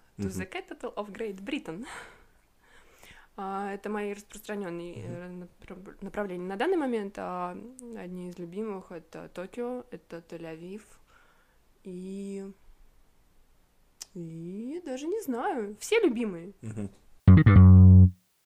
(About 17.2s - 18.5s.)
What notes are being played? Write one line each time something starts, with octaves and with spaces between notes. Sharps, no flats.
F#2
D#3
G2
F#2